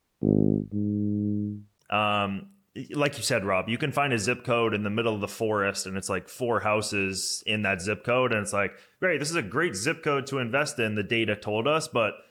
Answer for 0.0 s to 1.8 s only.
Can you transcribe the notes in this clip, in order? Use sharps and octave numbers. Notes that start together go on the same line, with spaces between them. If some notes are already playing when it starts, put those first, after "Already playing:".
G#1
G#2